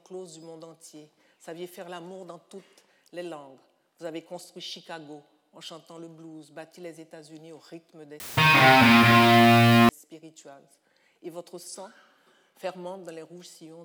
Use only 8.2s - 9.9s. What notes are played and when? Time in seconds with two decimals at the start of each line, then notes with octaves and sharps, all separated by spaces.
8.38 D#3
8.55 C#3
8.60 C3
8.82 A#2
9.03 A#2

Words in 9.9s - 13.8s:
spirituals. Et votre sang fermente dans les rouges sillons